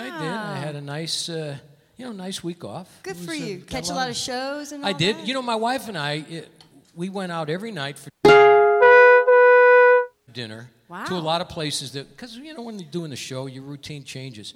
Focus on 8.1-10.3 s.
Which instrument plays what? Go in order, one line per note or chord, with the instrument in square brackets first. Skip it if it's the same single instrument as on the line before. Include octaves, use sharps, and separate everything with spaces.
[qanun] G#4 F5
[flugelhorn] B4
B4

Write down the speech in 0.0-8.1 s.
did. I had a nice, uh, you know, nice week off. Good It for was, uh, you. got Catch a lot of shows and. I did. that? You know, my wife and I, it, we went out every night for